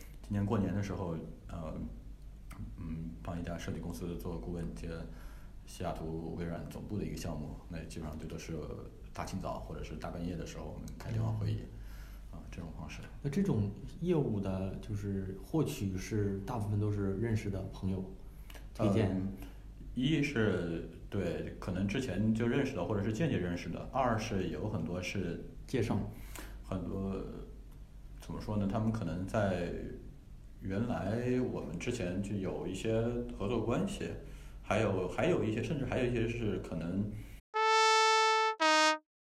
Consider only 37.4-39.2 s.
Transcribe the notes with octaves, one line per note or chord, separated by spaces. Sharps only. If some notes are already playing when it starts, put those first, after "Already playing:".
A4
D#4